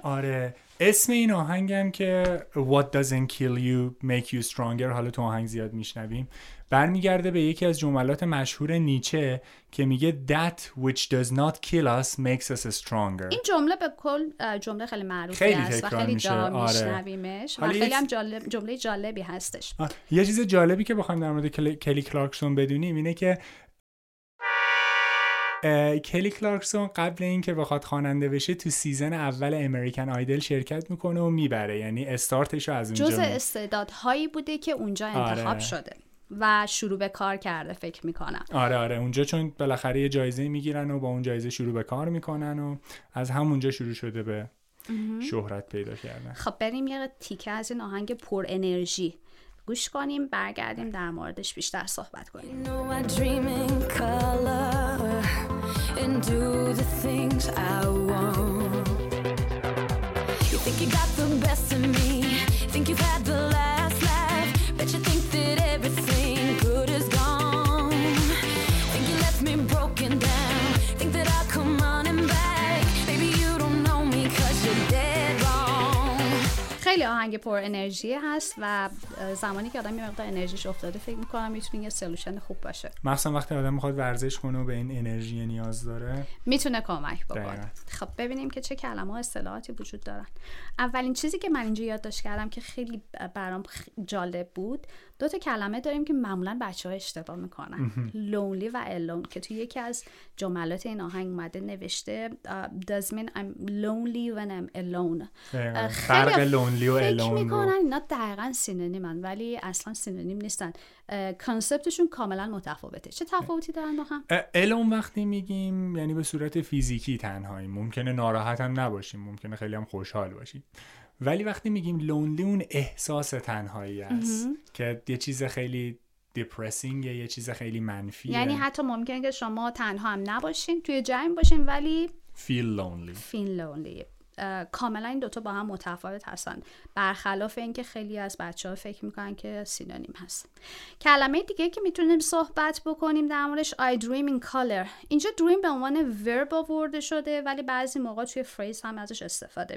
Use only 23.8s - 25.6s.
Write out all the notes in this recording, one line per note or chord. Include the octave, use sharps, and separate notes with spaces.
G4 A#4 B4 C#5 D5